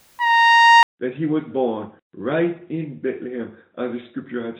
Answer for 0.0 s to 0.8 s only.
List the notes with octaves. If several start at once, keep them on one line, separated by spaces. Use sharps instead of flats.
A#5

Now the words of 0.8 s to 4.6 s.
that he was born right in Bethlehem, as the scripture had